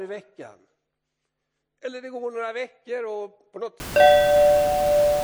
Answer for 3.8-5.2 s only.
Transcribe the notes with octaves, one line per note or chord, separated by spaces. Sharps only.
D5 F#5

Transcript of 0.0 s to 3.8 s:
i veckan. Eller det går några veckor och på något